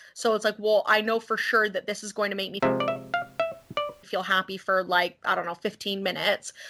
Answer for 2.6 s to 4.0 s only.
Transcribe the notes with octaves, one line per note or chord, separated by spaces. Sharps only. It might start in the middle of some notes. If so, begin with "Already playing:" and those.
C3 F3 G#3 E5
D5
E5
F5
E5
D5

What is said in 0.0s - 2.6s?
So it's like, well, I know for sure that this is going to make me